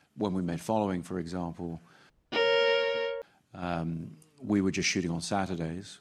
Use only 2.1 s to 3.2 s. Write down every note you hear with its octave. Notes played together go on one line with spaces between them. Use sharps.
A#4 C#5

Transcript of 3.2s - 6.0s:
um, we were just shooting on Saturdays.